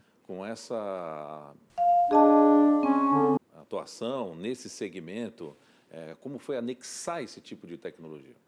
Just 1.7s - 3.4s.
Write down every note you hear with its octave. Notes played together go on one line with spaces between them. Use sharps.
F5
D4 G#4 D#5 A5
C4 C#4
D3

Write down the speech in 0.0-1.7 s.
com essa